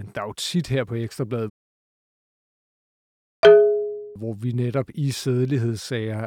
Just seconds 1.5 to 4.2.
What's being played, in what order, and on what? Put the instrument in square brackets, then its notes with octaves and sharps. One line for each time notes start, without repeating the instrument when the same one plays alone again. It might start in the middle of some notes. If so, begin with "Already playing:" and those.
[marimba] G#4 E5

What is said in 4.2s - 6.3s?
hvor vi netop i sædelighedssager,